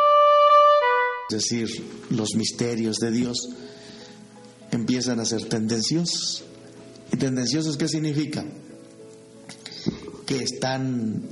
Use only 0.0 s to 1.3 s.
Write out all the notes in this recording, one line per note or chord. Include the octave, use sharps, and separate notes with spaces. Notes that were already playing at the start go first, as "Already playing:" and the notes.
Already playing: D5
D5
B4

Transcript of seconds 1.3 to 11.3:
decir, los misterios de Dios, empiezan a ser tendenciosos. ¿Y tendenciosos qué significa? Que están